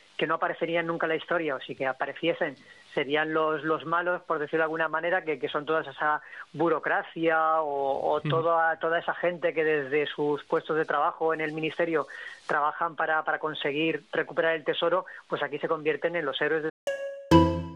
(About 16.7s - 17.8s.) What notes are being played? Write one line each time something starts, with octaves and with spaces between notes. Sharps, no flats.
C#5
F2 E3 E4 C5 A5 B5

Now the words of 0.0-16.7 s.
que no aparecerían nunca en la historia, o si que apareciesen, serían los, los malos, por decirlo de alguna manera, que, que son toda esa burocracia o, toda, toda esa gente que desde sus puestos de trabajo en el ministerio trabajan para, para conseguir recuperar el tesoro, pues aquí se convierten en los héroes de